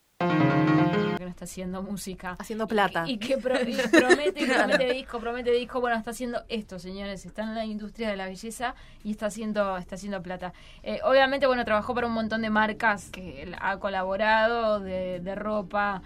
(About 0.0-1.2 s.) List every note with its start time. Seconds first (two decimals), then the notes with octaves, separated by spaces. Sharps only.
0.20 F3
0.30 D#3
0.40 C#3
0.50 D#3
0.67 D#3
0.78 F3
0.93 G#3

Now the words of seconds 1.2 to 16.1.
Que no está haciendo música. Haciendo plata. Y, y que pro- y promete, y promete disco, promete disco. Bueno, está haciendo esto, señores. Está en la industria de la belleza y está haciendo, está haciendo plata. Eh, obviamente, bueno, trabajó para un montón de marcas que ha colaborado de, de ropa.